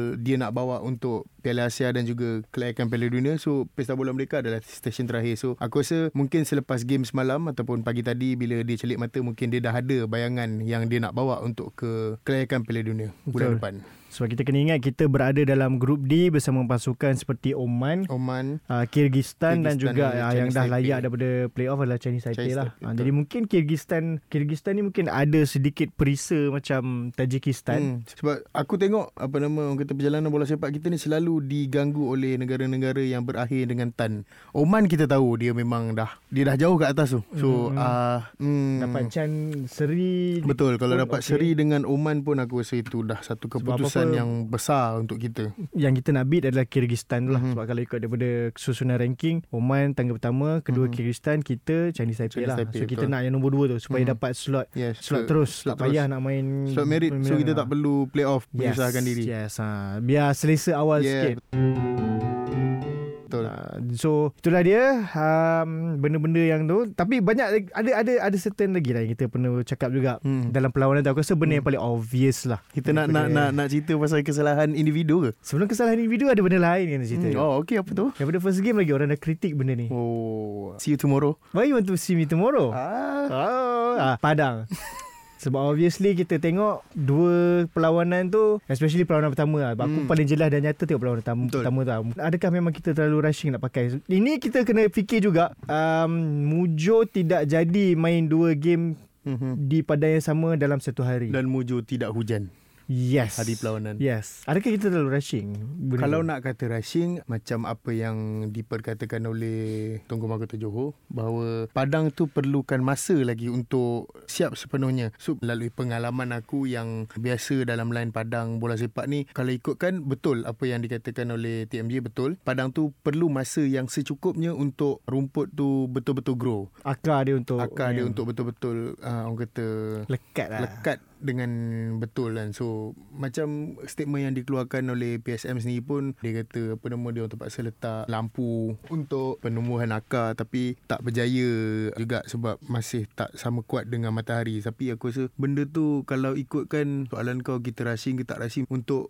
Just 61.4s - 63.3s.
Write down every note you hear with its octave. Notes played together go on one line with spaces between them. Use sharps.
C3
B2
A2
B2
D3
C3
D3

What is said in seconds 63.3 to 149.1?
betul. Uh, so itulah dia um, benda-benda yang tu tapi banyak ada ada ada certain lagi lah yang kita perlu cakap juga Hmm. dalam perlawanan tu aku rasa benda yang paling obvious lah. Kita nak nak nak nak cerita pasal kesalahan individu ke? Sebelum kesalahan individu ada benda lain yang nak cerita. Hmm. Oh, okey apa tu? Daripada first game lagi orang dah kritik benda ni. Oh, see you tomorrow. Why you want to see me tomorrow? Ah. Oh, ah, Padang. Sebab obviously kita tengok dua perlawanan tu especially perlawanan pertama lah. Aku Hmm. paling jelas dan nyata tengok perlawanan pertama, Betul. pertama tu. lah. Adakah memang kita terlalu rushing nak pakai? Ini kita kena fikir juga um, Mujo tidak jadi main dua game Mhm. di padang yang sama dalam satu hari. Dan Mujo tidak hujan yes. hari perlawanan. Yes. Adakah kita terlalu rushing? Benda Kalau tu? nak kata rushing Macam apa yang diperkatakan oleh Tunku Mahkota Johor Bahawa Padang tu perlukan masa lagi untuk siap sepenuhnya So melalui pengalaman aku yang biasa dalam line Padang bola sepak ni Kalau ikutkan betul apa yang dikatakan oleh TMJ betul Padang tu perlu masa yang secukupnya untuk rumput tu betul-betul grow akar dia untuk Akar dia yang untuk betul-betul uh, orang kata lekat lah. lekat dengan betul kan. So macam statement yang dikeluarkan oleh PSM sendiri pun dia kata apa nama dia orang terpaksa letak lampu untuk penumbuhan akar tapi tak berjaya juga sebab masih tak sama kuat dengan matahari. Tapi aku rasa benda tu kalau ikutkan soalan kau kita rushing ke tak rushing untuk